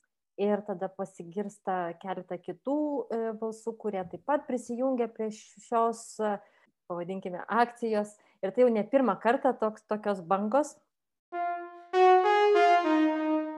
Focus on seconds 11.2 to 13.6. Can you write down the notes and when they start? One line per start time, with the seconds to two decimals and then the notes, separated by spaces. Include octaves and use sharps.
11.33 F4
11.93 F#4
12.24 G#4
12.55 F4
12.84 D#4
13.15 D#4